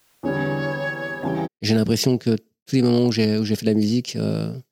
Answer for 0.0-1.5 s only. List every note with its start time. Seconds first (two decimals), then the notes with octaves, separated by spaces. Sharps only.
0.23 E2 D3 G3 C#5
1.23 E2 C#3 E3 G3 G5 A5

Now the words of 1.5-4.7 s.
J'ai l'impression que tous les moments où j'ai fait de la musique,